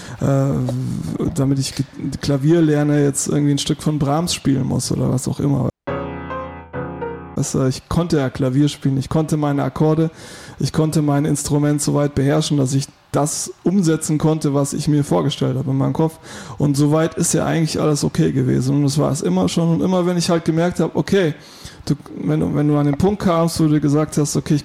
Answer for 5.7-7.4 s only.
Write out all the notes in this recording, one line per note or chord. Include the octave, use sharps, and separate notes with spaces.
E2 C#3 F3 C#5
C5
E2 C#3 F3 B4
A#4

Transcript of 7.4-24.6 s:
Weißt du? Ich konnte ja Klavier spielen, ich konnte meine Akkorde, ich konnte mein Instrument so weit beherrschen, dass ich das umsetzen konnte, was ich mir vorgestellt habe in meinem Kopf. Und soweit ist ja eigentlich alles okay gewesen. Und das war es immer schon. Und immer wenn ich halt gemerkt habe, okay, du, wenn, du, wenn du an den Punkt kamst, wo du gesagt hast, okay, ich